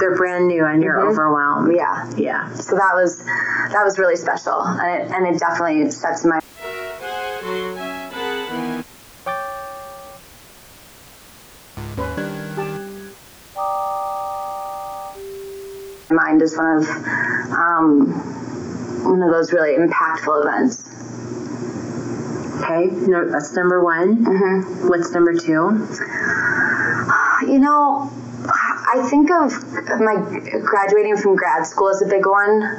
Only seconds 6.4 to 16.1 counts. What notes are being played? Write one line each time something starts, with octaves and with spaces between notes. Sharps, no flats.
F#4 A#4 E5
G#4 C5 F#5 G#5
F#3 F#4 A4 C6
C#4 E5 G#5
C4 G#4 A#4 F#5 A5 B5
D#3 E3 B3 G#5
C#5 G5 D6 G6 A6
C#2 G#2
D#2 C#4 B4 C6
D#3 G3 D4 F#6 G#6
G4 A5
D5 G5 A#5 D6 D#6
G4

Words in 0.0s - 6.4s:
They're brand new and you're mm-hmm. overwhelmed. Yeah, yeah. So that was that was really special, and it and it definitely sets in my